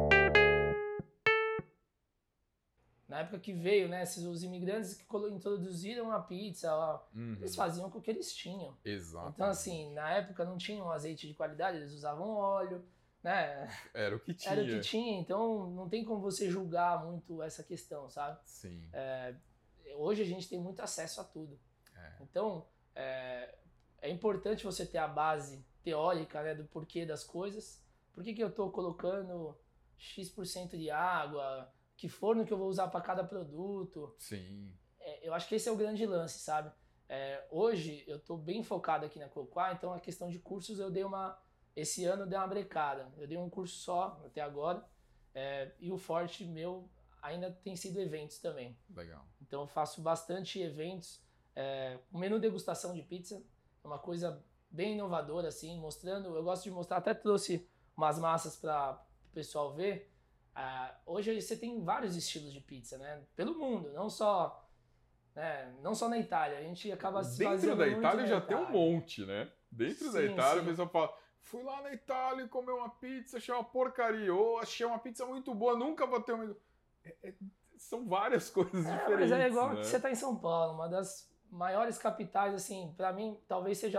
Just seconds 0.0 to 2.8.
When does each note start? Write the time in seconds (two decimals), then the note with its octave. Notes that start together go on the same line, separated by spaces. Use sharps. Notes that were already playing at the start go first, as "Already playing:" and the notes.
Already playing: D2
0.11 G4
0.35 G#4
1.26 A4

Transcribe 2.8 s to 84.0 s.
Na época que veio, né, esses, os imigrantes que introduziram a pizza, ó, Uhum. eles faziam com o que eles tinham. Exato. Então, assim, na época não tinha um azeite de qualidade, eles usavam óleo, né? Era o que tinha. Era o que tinha, então não tem como você julgar muito essa questão, sabe? Sim. Hoje a gente tem muito acesso a tudo. É. Então, é, é importante você ter a base teórica né, do porquê das coisas. Por que, que eu estou colocando X% de água? Que forno que eu vou usar para cada produto? Sim. É, eu acho que esse é o grande lance, sabe? É, hoje eu estou bem focado aqui na Cocoa, então a questão de cursos eu dei uma. Esse ano eu dei uma brecada. Eu dei um curso só até agora. é, e o forte meu ainda tem sido eventos também. Legal. Então eu faço bastante eventos. É, o menu degustação de pizza é uma coisa bem inovadora, assim, mostrando. Eu gosto de mostrar, até trouxe umas massas para o pessoal ver. Ah, hoje você tem vários estilos de pizza, né? Pelo mundo, não só. Né? Não só na Itália. A gente acaba se Dentro da Itália já tem um Itália. monte, né? Dentro da Sim, Itália, sim. a pessoa fala: fui lá na Itália e comer uma pizza, achei uma porcaria. Ou achei uma pizza muito boa, nunca vou ter uma. É- é- são várias coisas É, diferentes. mas é igual né? que você tá em São Paulo, uma das maiores capitais, assim, para mim, talvez seja